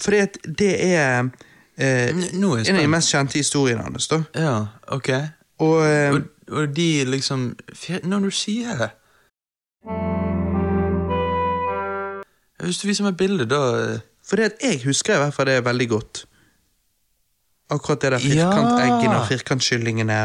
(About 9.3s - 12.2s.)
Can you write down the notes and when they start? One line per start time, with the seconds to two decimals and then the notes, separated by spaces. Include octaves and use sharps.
9.86 F2 G3 A3
10.53 G4
11.09 B4
11.67 G3